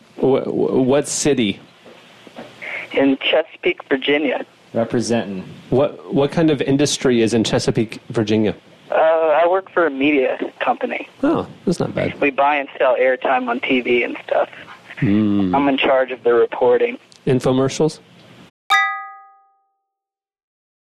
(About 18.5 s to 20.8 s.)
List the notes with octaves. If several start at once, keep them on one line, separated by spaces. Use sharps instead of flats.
G5 D#6 G#6 B6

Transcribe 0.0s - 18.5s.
wh- wh- what city in Chesapeake, Virginia. Representing. what what kind of industry is in chesapeake virginia Uh, I work for a media company. oh that's not bad We buy and sell airtime on TV and stuff. I'm in charge of the reporting. infomercials